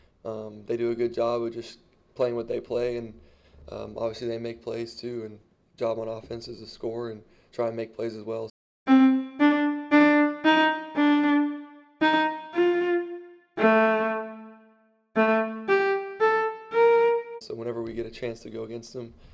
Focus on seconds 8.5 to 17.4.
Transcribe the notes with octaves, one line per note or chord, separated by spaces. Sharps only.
C4
D4
D4
D#4
D4
D#4
F4
A3
A3
G4
A4
A#4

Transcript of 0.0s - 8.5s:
um, they do a good job of just playing what they play. And um, obviously, they make plays too, and job on offense is to score and try and make plays as well.